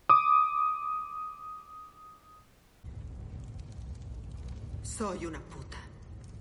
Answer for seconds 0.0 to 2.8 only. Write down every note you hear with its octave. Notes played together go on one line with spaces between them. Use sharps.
D6 D#6